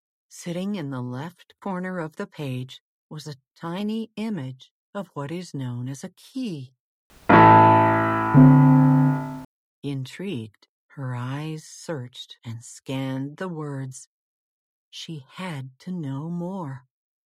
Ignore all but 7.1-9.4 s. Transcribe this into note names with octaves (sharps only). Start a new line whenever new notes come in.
A1 A2
D3 C4